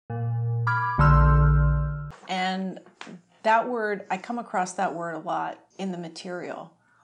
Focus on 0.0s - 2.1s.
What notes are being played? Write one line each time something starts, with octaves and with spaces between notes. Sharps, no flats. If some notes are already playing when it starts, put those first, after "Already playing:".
A#2
B5 D6 F6 G#6
A#1 D3 C6 E6 F6 G6